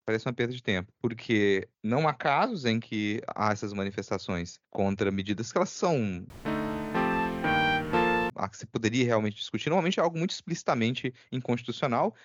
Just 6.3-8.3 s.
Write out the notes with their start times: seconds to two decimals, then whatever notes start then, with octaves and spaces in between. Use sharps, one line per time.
6.45 D3 A3 D#4
6.94 F3 A3 C4 G4 A5
7.44 G2 D#3 A#3 G5
7.93 F3 A#3 F4 A4 A5